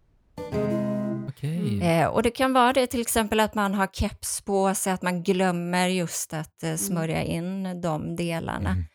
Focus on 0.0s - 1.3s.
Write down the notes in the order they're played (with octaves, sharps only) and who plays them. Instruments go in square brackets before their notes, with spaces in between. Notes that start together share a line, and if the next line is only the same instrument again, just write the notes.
[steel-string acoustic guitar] D4 [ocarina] B4
[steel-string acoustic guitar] C3 G#3 [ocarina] G#4
[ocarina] E4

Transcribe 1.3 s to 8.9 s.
okej. Eh, och det kan vara det till exempel att man har keps på sig, att man glömmer just att eh, smörja in de delarna. Mm.